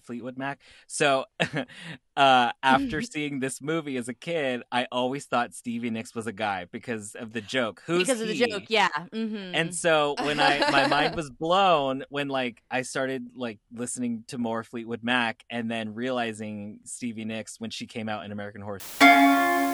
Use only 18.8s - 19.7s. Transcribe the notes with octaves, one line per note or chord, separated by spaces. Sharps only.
C#4 F4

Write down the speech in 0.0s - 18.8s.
Fleetwood Mac. So uh, after seeing this movie as a kid, I always thought Stevie Nicks was a guy because of the joke. Who's because of he? the joke? Yeah. Mm-hmm. And so when I my mind was blown when like I started like listening to more Fleetwood Mac and then realizing Stevie Nicks when she came out in American Horror